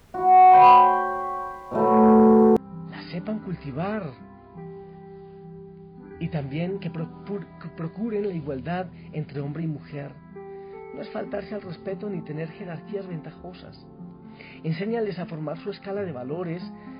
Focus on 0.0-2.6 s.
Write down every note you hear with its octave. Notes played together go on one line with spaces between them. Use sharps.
F#4
C#5 G5 B5 C6
B2 F#3 A3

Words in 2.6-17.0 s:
la sepan cultivar. Y también que, procuren la igualdad entre hombre y mujer. No es faltarse al respeto ni tener jerarquías ventajosas. Enséñales a formar su escala de valores